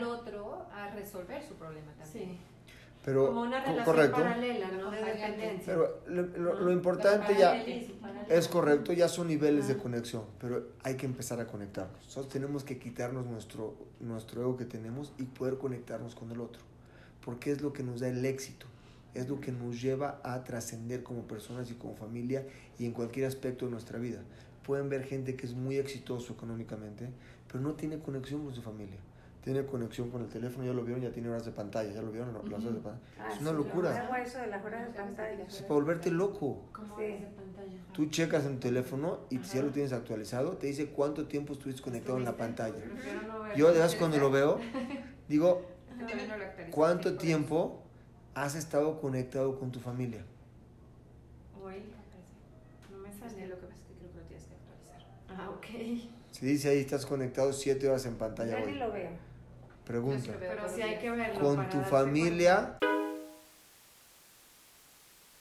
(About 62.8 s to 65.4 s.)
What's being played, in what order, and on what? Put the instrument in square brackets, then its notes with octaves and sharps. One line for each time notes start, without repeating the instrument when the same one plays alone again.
[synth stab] D#4 G#4 B4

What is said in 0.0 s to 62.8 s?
otro a resolver su problema también. Sí. Pero, Como una relación correcto. paralela, no de dependencia. Pero lo, lo importante ya es correcto, ya son niveles de Ah. conexión, pero hay que empezar a conectarnos. Nosotros tenemos que quitarnos nuestro, nuestro ego que tenemos y poder conectarnos con el otro, porque es lo que nos da el éxito, es lo que nos lleva a trascender como personas y como familia y en cualquier aspecto de nuestra vida. Pueden ver gente que es muy exitoso económicamente, pero no tiene conexión con su familia. Tiene conexión con el teléfono, ya lo vieron, ya tiene horas de pantalla, ya lo vieron, las horas de pantalla. Ah, es una sí, locura. yo hago eso de las horas de pantalla. Es para volverte loco. Como Sí. desde pantalla. Tú checas en tu teléfono y si ya lo tienes actualizado, te dice cuánto tiempo estuviste conectado en la pantalla. Prefiero no. Yo de veras cuando lo veo, digo, Yo lo ¿cuánto tiempo has estado conectado con tu familia? Hoy no me sale. lo que pasa es que creo que lo tienes que actualizar. Ah, ok. Si dice ahí estás conectado siete horas en pantalla ni hoy. lo veo. Pregunta. Pero sí hay que verlo. Con tu familia.